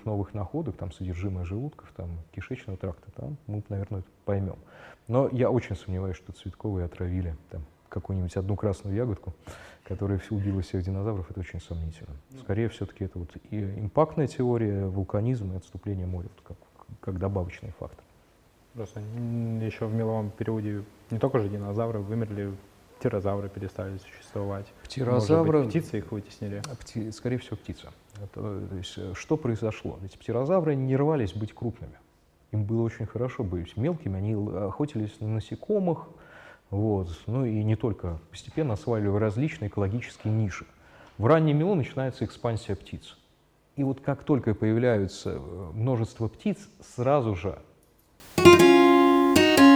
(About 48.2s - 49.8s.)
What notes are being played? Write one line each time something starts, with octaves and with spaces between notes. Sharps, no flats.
F#4
F4
D#4
C#4 F4
D#4 F#4
C#4 F4